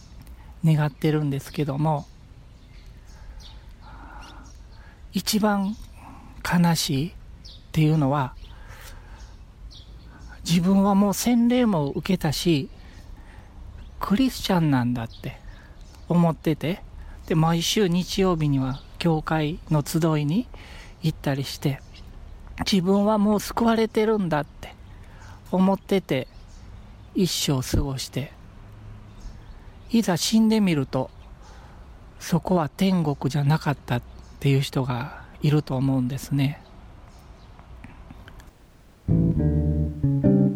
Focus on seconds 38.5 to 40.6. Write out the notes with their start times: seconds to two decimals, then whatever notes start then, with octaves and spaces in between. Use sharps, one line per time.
39.08 D1 A1 E3
39.36 D#2 D3
40.03 C#3
40.24 C#3 G3 C4 D4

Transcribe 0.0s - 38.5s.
願ってるんですけども一番悲しいっていうのは自分はもう洗礼も受けたし、クリスチャンなんだって思ってて、で、毎週日曜日には教会の集いに行ったりして、自分はもう救われてるんだって思ってて、一生過ごして、いざ死んでみると、そこは天国じゃなかったっていう人がいると思うんですね。